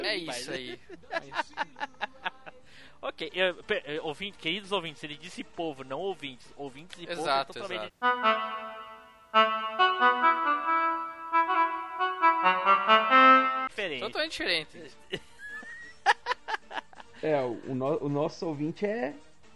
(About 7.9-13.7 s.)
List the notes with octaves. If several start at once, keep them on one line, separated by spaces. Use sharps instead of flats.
B3
A3
A3
F#4
B3
E4
D4
E4
E4
F#4
E4
F#4
E4
F#3
G3
A3
C4